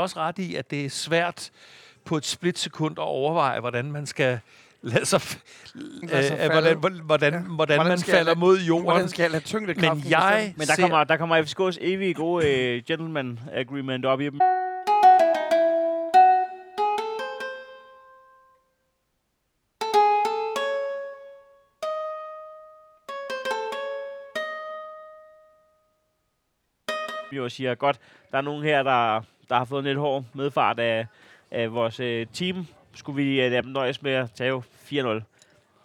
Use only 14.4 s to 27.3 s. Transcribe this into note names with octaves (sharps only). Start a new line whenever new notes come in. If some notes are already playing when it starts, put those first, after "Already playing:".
Already playing: F#4
G#4
F#4
E4
D#4
E4
F#4
G#4
A4
C5
C5
A4
G#4
A4
C#5
D#5
C#5
C5
C5
A4
C#5
D#5
D#5
D#5